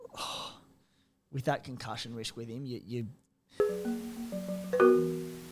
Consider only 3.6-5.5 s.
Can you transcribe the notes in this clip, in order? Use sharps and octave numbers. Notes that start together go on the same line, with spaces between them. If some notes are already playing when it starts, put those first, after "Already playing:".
Already playing: G#4 B4
F#3
A#3
A#3
A#3
F#3
F#3
F#3
B4
B3 F#4 A#4
E3